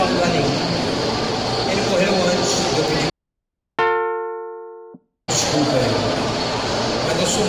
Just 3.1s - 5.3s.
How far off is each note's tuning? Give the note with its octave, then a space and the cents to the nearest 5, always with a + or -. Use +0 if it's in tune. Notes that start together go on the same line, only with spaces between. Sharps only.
F4 +30 A4 +40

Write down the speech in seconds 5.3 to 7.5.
desculpa a ele. Mas eu sou